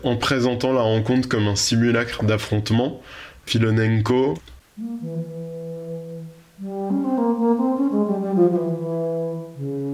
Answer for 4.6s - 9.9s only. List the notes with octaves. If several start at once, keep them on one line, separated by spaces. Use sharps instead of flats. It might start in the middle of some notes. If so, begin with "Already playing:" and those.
G#3
A#3
E3
E3
G3
C#4
C4
A#3
A#3
C4
C#4
G#3
G3
G3
F3
F3
E3
E3
C#3